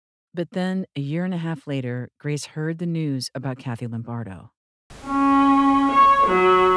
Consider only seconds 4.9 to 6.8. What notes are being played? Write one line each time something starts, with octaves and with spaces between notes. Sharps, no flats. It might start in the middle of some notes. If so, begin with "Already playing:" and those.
C#4
C#5
F#3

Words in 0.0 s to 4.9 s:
But then, a year and a half later, Grace heard the news about Kathy Lombardo.